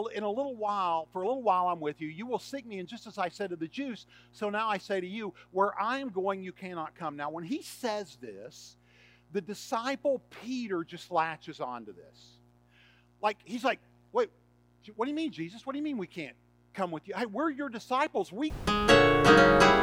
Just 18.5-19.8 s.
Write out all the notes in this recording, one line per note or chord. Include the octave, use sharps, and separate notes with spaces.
G#3
A#2 D3 C#5 E5 F#5
C#3 F#3 G#3 A#3 D#4
C#4
G3 E4 G#4 F#5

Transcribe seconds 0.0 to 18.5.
in a little while, for a little while I'm with you. You will seek me, and just as I said to the Jews, so now I say to you, where I am going, you cannot come. Now, when he says this, the disciple Peter just latches onto this. Like, he's like, wait, what do you mean, Jesus? What do you mean we can't come with you? Hey, we're your disciples. We